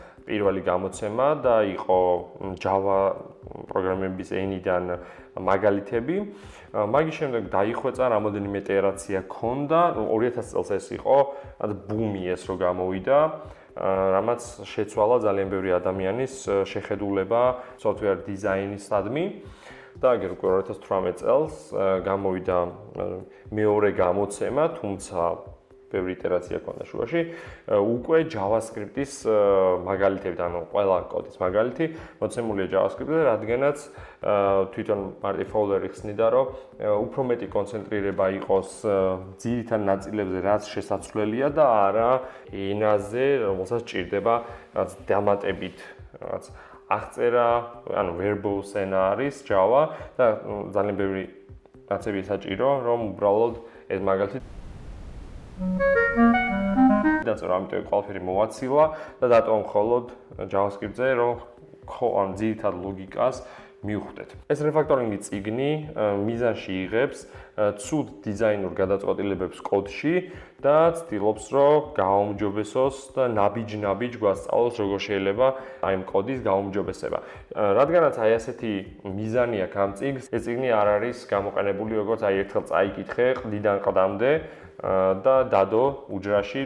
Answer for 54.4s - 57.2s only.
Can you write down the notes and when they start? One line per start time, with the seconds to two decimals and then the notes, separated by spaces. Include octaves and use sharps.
55.57 F#3
55.79 C#5
55.95 A#4
56.16 A#3
56.34 F#5
56.49 G3
56.76 C4
56.89 G#3
57.04 D#4